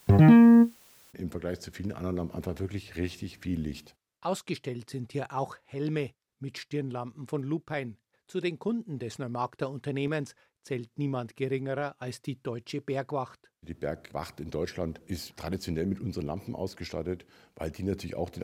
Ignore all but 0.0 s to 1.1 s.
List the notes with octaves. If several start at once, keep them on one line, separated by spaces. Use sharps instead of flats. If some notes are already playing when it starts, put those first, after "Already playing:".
G2
D#3
A#3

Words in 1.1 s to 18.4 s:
im Vergleich zu vielen anderen Lampen einfach wirklich richtig viel Licht. Ausgestellt sind hier auch Helme mit Stirnlampen von Lupine. Zu den Kunden des Neumarkter Unternehmens zählt niemand geringerer als die deutsche Bergwacht. Die Bergwacht in Deutschland ist traditionell mit unseren Lampen ausgestattet, weil die natürlich auch den